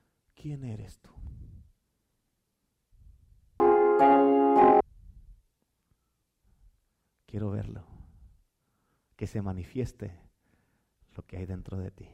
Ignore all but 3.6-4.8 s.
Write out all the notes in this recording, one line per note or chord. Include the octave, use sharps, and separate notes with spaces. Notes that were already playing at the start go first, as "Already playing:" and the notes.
Already playing: C4 F4 G#4
C#4 G#4 C#5 F5
G#3 C4 F#4